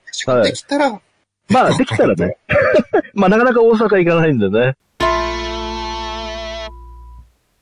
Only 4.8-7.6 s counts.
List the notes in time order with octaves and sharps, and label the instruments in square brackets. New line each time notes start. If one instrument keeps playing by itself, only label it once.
[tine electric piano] A#1 B5 [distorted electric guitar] A3 [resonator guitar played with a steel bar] F4 E5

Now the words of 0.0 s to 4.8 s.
死後できたら、まあ、できたらね。まあ、なかなか大阪行かないんでね。